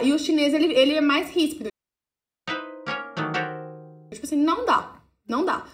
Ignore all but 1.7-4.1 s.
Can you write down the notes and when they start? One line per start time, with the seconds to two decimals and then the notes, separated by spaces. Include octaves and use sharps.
2.47 D#4 E4 B4 C5
2.86 A#3 C#4 A#4 C#5
3.17 D#3 E3 F#3 A3
3.34 F#4 G4 A4 A#4 C5 C#5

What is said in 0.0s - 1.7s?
E o chinês, ele, ele é mais ríspido.